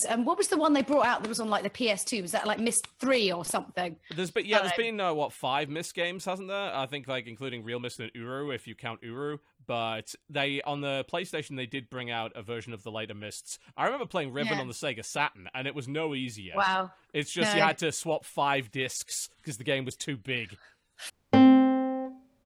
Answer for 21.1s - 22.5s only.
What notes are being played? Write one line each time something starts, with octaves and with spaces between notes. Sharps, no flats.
C4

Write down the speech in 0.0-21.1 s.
And what was the one they brought out that was on like the PS2? Was that like Myst Three or something? There's been yeah, there's been uh, what five Myst games, hasn't there? I think like including realMyst and Uru, if you count Uru. But they on the PlayStation they did bring out a version of the later Mysts. I remember playing Riven Yeah. on the Sega Saturn, and it was no easier. Wow. It's just No. you had to swap five discs because the game was too big.